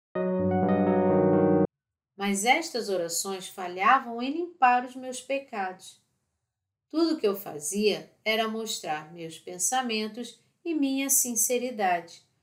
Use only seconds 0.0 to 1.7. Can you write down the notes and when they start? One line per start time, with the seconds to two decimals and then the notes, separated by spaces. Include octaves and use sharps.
0.15 F#3 D#5
0.39 G2
0.51 F#5
0.62 G2
0.69 D#5
0.86 F#3
1.10 D#3
1.33 D#3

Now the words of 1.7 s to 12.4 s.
Mas estas orações falhavam em limpar os meus pecados. Tudo o que eu fazia era mostrar meus pensamentos e minha sinceridade.